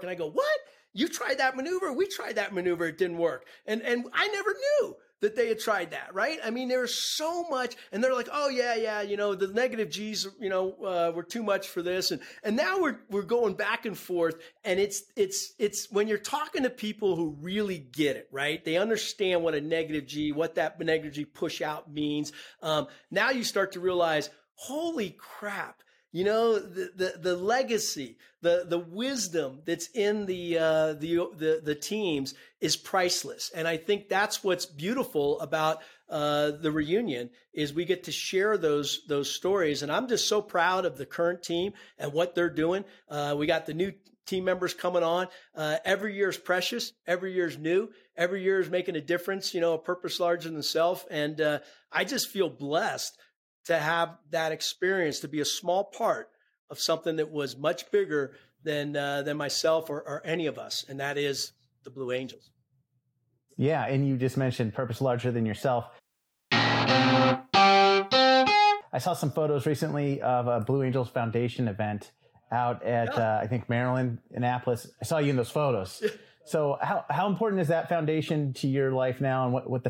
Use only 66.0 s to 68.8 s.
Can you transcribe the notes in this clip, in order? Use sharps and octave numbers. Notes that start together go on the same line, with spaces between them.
A#2 C#4
B2 C4
G3 G4
C4
G#4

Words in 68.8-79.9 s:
I saw some photos recently of a Blue Angels Foundation event out at yeah. uh, I think Maryland, Annapolis. I saw you in those photos. So how, how important is that foundation to your life now and what, what the